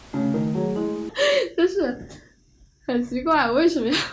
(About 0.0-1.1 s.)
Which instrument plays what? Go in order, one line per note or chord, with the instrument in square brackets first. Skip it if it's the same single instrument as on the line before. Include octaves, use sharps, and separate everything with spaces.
[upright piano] C#3 [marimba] A3
[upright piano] D#3 [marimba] A3
[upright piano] F#3 [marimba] G#4
[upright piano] G#3 [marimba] E4